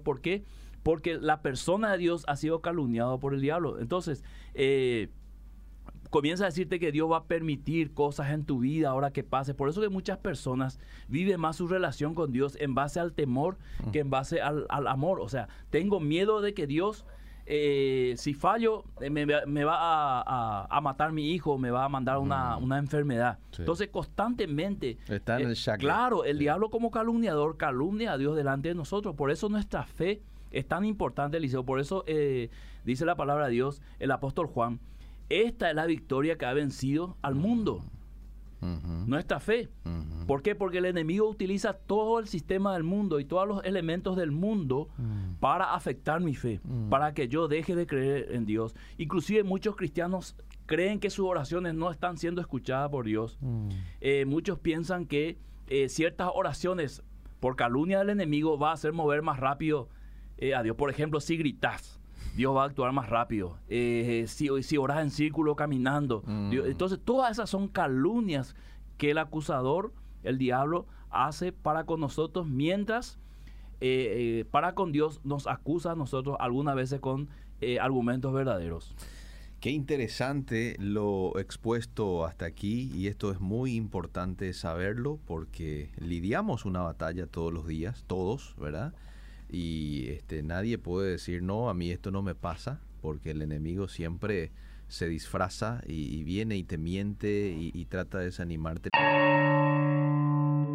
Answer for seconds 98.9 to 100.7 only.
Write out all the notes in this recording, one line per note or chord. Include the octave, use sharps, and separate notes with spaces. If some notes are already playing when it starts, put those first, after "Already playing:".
D3 C#5 A5 A#5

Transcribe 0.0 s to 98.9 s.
¿Por qué? Porque la persona de Dios ha sido calumniado por el diablo. Entonces, eh, comienza a decirte que Dios va a permitir cosas en tu vida ahora que pase. Por eso que muchas personas viven más su relación con Dios en base al temor que en base al, al amor. O sea, tengo miedo de que Dios eh, si fallo, eh, me, va a, matar mi hijo, me va a mandar una, mm. enfermedad. Entonces, constantemente. Está en el eh, Claro, el diablo como calumniador calumnia a Dios delante de nosotros. Por eso nuestra fe es tan importante, Eliseo. Por eso dice la palabra de Dios, el apóstol Juan. Esta es la victoria que ha vencido al mundo nuestra fe. ¿Por qué? Porque el enemigo utiliza todo el sistema del mundo y todos los elementos del mundo para afectar mi fe, para que yo deje de creer en Dios. Inclusive muchos cristianos creen que sus oraciones no están siendo escuchadas por Dios. Eh, muchos piensan que eh, ciertas oraciones por calumnia del enemigo va a hacer mover más rápido eh, a Dios. Por ejemplo, si gritas Dios va a actuar más rápido. Eh, si, si oras en círculo caminando. Mm. entonces, todas esas son calumnias que el acusador, el diablo, hace para con nosotros mientras eh, eh, para con Dios nos acusa a nosotros algunas veces con argumentos verdaderos. Qué interesante lo expuesto hasta aquí y esto es muy importante saberlo porque lidiamos una batalla todos los días, todos, ¿verdad? Y este, nadie puede decir, no, a mí esto no me pasa, porque el enemigo siempre se disfraza y, viene y te miente y, trata de desanimarte.